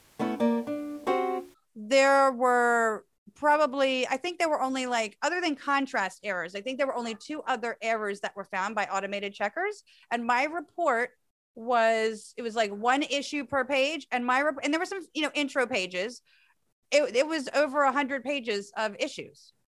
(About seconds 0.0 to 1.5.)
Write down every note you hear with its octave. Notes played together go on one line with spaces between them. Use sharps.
A3 B3 C#4 E4
A#3 D5
D4
C4 C#4 F#4 G4 C5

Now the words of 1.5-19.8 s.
there were probably i think there were only like other than contrast errors i think there were only two other errors that were found by automated checkers. And my report was it was like one issue per page. And my rep- and there were some you know intro pages. It, it was over a hundred pages of issues.